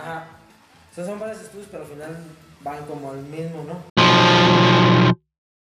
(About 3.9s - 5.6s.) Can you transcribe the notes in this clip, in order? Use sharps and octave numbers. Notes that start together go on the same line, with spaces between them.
B1 F3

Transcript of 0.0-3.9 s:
Ajá. O sea, son varios estudios, pero al final van como al mismo, ¿no?